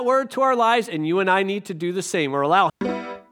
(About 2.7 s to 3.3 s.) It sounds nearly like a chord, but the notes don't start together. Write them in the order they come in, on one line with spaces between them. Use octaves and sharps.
G3 B3 E4